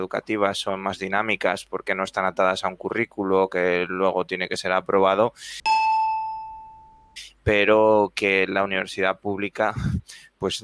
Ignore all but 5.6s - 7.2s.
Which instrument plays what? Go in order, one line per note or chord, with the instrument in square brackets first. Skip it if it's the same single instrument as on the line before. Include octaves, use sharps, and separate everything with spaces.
[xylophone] A5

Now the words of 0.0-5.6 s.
educativas son más dinámicas porque no están atadas a un currículo que luego tiene que ser aprobado,